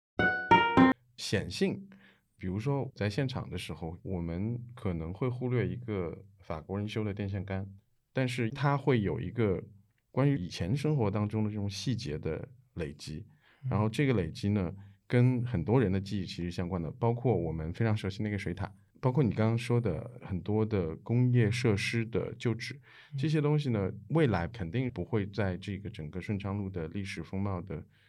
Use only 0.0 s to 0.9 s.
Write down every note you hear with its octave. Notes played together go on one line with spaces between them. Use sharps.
F#5
A#4
C4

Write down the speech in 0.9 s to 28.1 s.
显性。比如说在现场的时候，我们可能会忽略一个法国人修的电线杆，但是它会有一个关于以前生活当中的这种细节的累积，然后这个累积呢，跟很多人的记忆其实相关的，包括我们非常熟悉那个水塔，包括你刚刚说的很多的工业设施的旧址，这些东西呢，未来肯定不会在这个整个顺昌路的历史风貌的